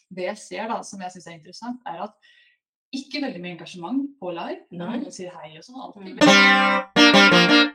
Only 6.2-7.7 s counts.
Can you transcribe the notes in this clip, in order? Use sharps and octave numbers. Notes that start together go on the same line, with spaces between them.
D4
G3 C4
A#3 D4
G3 C4
F3 A#3
A#3 D4